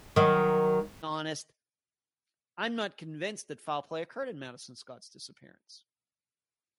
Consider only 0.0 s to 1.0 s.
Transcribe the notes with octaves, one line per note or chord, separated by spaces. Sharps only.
D#3 F#3